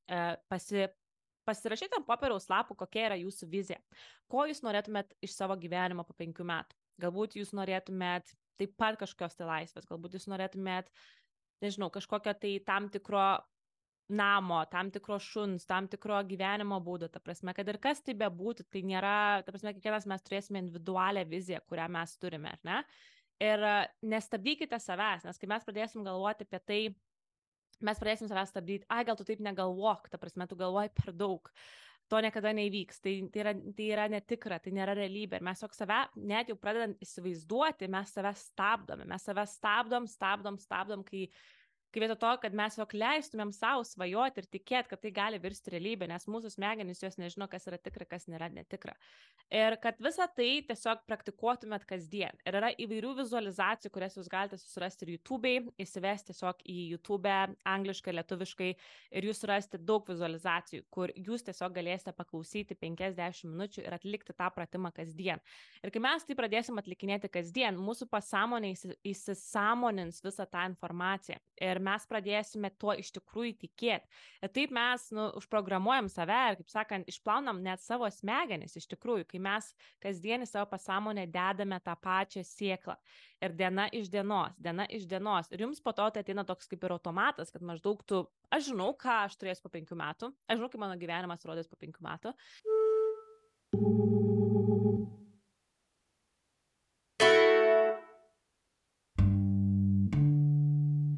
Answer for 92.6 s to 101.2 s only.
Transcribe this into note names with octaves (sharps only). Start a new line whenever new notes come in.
A4
A2 G3 G#3
A3 E4 F#4
G2
D3